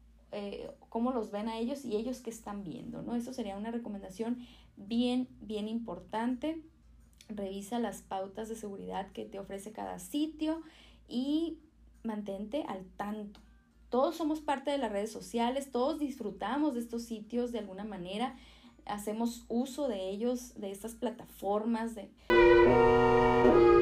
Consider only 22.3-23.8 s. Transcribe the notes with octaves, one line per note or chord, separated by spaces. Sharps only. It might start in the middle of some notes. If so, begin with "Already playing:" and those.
Already playing: A#2 B4
B2 A#4
B2
A#2 G#4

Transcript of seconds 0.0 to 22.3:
eh, cómo los ven a ellos y ellos qué están viendo, ¿no? Eso sería una recomendación bien, bien importante. Revisa las pautas de seguridad que te ofrece cada sitio y mantente al tanto todos somos parte de las redes sociales, todos disfrutamos de estos sitios de alguna manera, hacemos uso de ellos, de estas plataformas, de,